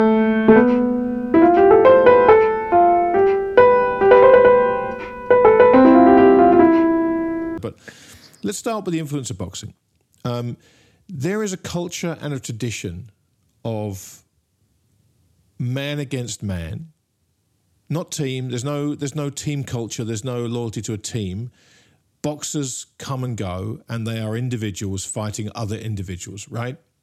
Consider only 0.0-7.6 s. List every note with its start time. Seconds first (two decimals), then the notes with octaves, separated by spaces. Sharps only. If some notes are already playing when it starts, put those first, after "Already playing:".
Already playing: A3
0.48 A3
0.56 B3
1.34 E4
1.42 F4
1.57 G4
1.71 A4
1.85 C5
2.06 B4
2.28 A4
2.72 F4
3.14 G4
3.57 B4
4.01 G4
4.11 B4
4.22 C5
4.33 B4
4.45 B4
5.30 B4
5.45 A4
5.60 B4
5.73 C4
5.85 E4
5.95 F4
6.06 G4
6.17 G4
6.39 F4
6.52 F4
6.59 E4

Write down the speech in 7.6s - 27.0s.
But let's start with the influencer boxing. Um, there is a culture and a tradition of man against man, not team. There's no there's no team culture. There's no loyalty to a team. Boxers come and go, and they are individuals fighting other individuals, right?